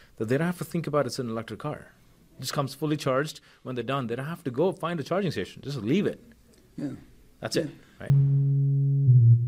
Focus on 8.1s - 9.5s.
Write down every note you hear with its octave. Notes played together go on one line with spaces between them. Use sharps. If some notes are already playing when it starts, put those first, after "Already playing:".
Already playing: C#3
B2
A#2